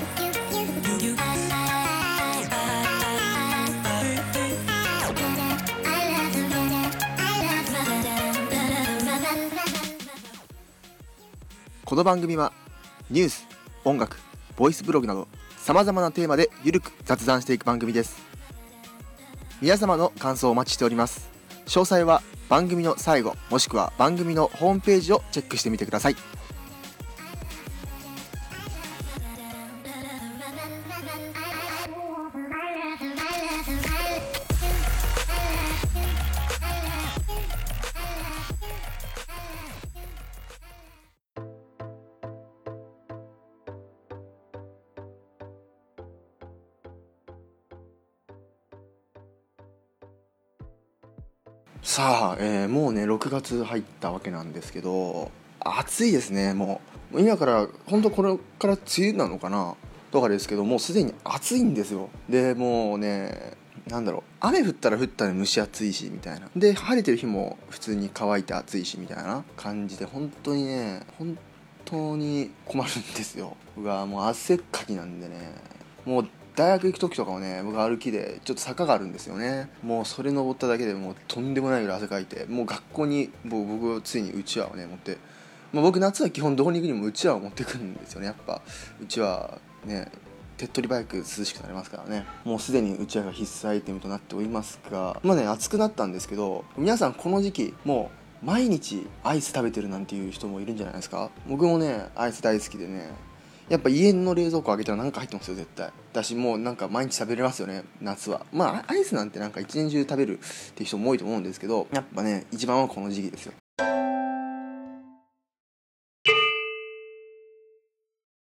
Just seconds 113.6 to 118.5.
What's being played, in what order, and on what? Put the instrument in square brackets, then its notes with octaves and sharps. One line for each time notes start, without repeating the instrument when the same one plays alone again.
[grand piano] C4 E5 A5 [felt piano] C#5 [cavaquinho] G5
[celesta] A4 C7 D7 E7 F#7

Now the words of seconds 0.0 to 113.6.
この番組はニュース音楽ボイスブログなどさまざまなテーマでゆるく雑談していく番組です。皆様の感想をお待ちしております。詳細は番組の最後もしくは番組のホームページをチェックしてみてください。さあ、えー、もうね6月入ったわけなんですけど暑いですねも う。今から本当これから梅雨なのかなとかですけどもうすでに暑いんですよ。でもうねなんだろう雨降ったら降ったら蒸し暑いしみたいな。で晴れてる日も普通に乾いて暑いしみたいな感じで本当にね本当に困るんですよ。僕はもう汗っかきなんでね。もう大学行く時とかもね僕歩きでちょっと坂があるんですよね。もうそれ登っただけでもうとんでもないぐらい汗かいてもう学校にもう僕ついにうちわをね持って、まあ、僕夏は基本どこに行くにもうちわを持ってくるんですよねやっぱ。うちわね手っ取り早く涼しくなりますからね。もうすでにうちわが必須アイテムとなっておりますがまあね暑くなったんですけど皆さんこの時期もう毎日アイス食べてるなんていう人もいるんじゃないですか。僕もねアイス大好きでねやっぱ家の冷蔵庫開けたら何か入ってますよ絶対。だしもうなんか毎日食べれますよね夏は。まあアイスなんてなんか一年中食べるっていう人も多いと思うんですけどやっぱね一番はこの時期ですよ。